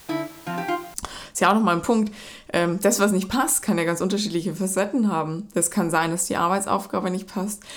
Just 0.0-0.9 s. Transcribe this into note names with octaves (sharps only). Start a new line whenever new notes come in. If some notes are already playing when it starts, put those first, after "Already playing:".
D3 E4
F3 C4 F4
G4
F4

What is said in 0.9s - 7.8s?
ist ja auch nochmal ein Punkt. Ähm, das, was nicht passt, kann ja ganz unterschiedliche Facetten haben. Das kann sein, dass die Arbeitsaufgabe nicht passt.